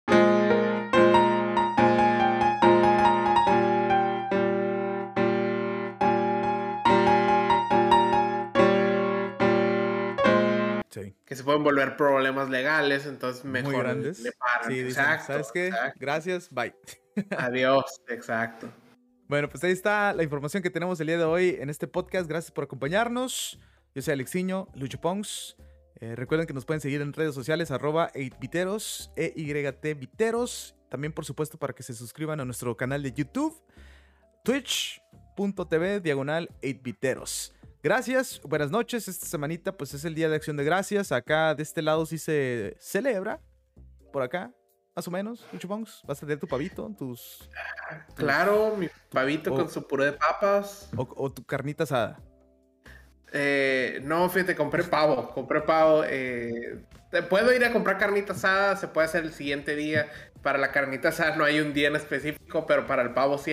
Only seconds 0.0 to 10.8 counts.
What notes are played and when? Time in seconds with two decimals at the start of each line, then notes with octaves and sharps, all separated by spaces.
0.08 A#2 F3 G#3 G#4
0.50 A#4
0.93 A#2 F3 G#3 C5
1.14 A#5
1.57 A#5
1.77 A#2 F3 G#3 G#5
1.98 G#5
2.20 G5
2.41 G#5
2.62 A#2 F3 G#3 A#5
2.83 G#5
2.98 G#5
3.05 A#5
3.26 G#5
3.36 A#5
3.47 A#2 G3 G#5
3.90 G5
4.31 A#2 G3
5.16 A#2 G3
6.01 A#2 G3 G#5
6.43 G#5
6.85 A#2 G3 A#5
7.07 G#5
7.28 G#5
7.50 A#5
7.71 A#2 G3 G#5
7.91 A#5
8.13 G#5
8.55 A#2 G3 C#5
9.40 A#2 G3
10.18 C#5
10.24 A#2 G#3 C5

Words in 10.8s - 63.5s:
que se pueden volver problemas legales, entonces mejor Muy grandes. le paran. Sí, exacto, ¿sabes qué? Gracias, bye. Adiós, exacto. Bueno, pues ahí está la información que tenemos el día de hoy en este podcast. Gracias por acompañarnos. Yo soy Alexiño, Lucho Pongs. Eh, recuerden que nos pueden seguir en redes sociales, arroba 8viteros, EYT Viteros. También, por supuesto, para que se suscriban a nuestro canal de YouTube, twitch.tv, diagonal 8viteros. Gracias, buenas noches. Esta semanita, pues es el Día de Acción de Gracias. Acá de este lado sí se celebra. Por acá, más o menos, Pongs? ¿Vas a tener tu pavito? Tus, Claro, mi pavito con su puré de papas. O, tu carnita asada. Eh, no, fíjate, compré pavo. Compré pavo. Eh, puedo ir a comprar carnita asada, se puede hacer el siguiente día. Para la carnita asada no hay un día en específico, pero para el pavo sí,